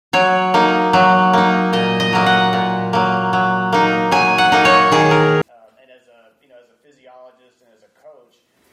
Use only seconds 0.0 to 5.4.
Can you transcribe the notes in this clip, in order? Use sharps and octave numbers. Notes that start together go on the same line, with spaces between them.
F#3 C#5
A#3 D#4
F#3
A#3 D#4
A#2 D#5
D#5
F#3 A#3 D#5
F#5
A#2
F#3 A#3
F#3
A#3 D#4
F#3 G#5
F#5
A#3 D#4
C#5
D#3 G#4
A#4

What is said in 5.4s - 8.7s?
Um, and as a you know as a physiologist and as a coach,